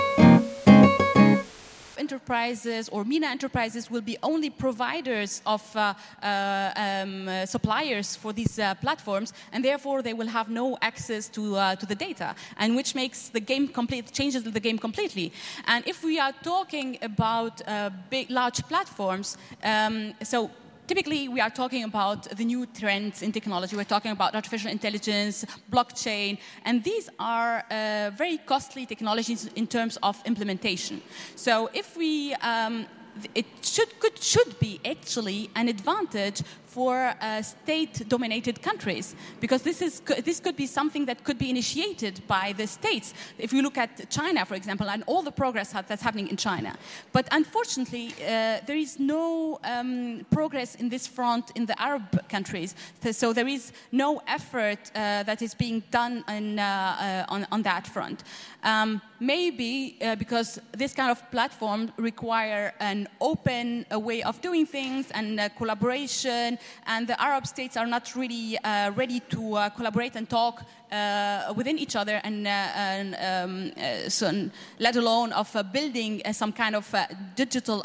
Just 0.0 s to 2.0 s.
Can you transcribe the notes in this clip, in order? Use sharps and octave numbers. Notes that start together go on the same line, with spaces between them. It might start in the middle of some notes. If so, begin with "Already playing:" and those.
Already playing: C#5
C3 F3 A#3 D#4
C#3 G#3 C4 D#4 C5
C#5
C#5
C#3 G#3 D#4 C#5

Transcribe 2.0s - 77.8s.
enterprises or MENA enterprises will be only providers of um, suppliers for these uh, platforms, and therefore they will have no access to, uh, to the data, and which makes the game complete, changes the game completely. And if we are talking about uh, big, large platforms, um, so typically we are talking about the new trends in technology. We're talking about artificial intelligence, blockchain, and these are uh, very costly technologies in terms of implementation. So if we um, it should could should be actually an advantage for uh, state-dominated countries because this is this could be something that could be initiated by the states. If you look at China, for example, and all the progress that's happening in China, but unfortunately, uh, there is no um, progress in this front in the Arab countries. So there is no effort uh, that is being done in, uh, uh, on, on that front. Um, maybe uh, because this kind of platform require an open way of doing things and collaboration and the Arab states are not really uh, ready to uh, collaborate and talk uh, within each other, and, uh, and um, uh, so, let alone of building some kind of digital